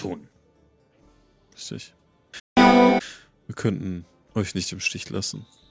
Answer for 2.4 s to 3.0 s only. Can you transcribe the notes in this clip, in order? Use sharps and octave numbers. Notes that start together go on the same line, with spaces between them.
G3 B3 C4 E4 A4 C5